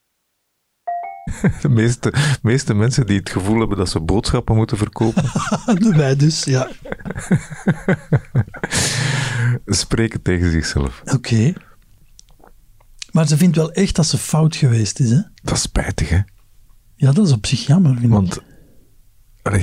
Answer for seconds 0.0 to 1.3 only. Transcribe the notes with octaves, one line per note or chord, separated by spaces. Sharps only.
F5
G5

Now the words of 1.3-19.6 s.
De meeste, meeste mensen die het gevoel hebben dat ze boodschappen moeten verkopen, Wij dus, ja. spreken tegen zichzelf. Oké. Maar ze vindt wel echt dat ze fout geweest is, hè? Dat is spijtig, hè? Ja, dat is op zich jammer, vind ik. Want